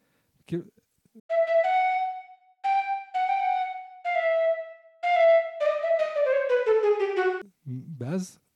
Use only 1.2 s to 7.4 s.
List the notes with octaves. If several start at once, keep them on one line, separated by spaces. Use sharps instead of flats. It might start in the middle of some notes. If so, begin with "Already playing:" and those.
E5
E5
F#5
G5
F#5
G5
F#5
F5
E5
F5
E5
D5
D#5
E5
D#5
D5
C5
C#5
B4
A4
G#4
G4
F#4